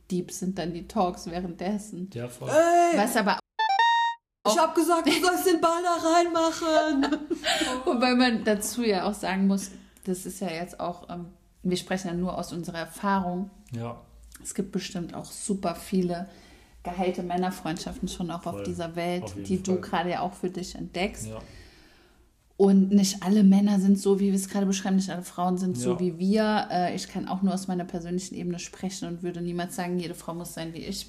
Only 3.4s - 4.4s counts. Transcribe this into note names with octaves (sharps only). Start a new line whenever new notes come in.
A5
G5
A#5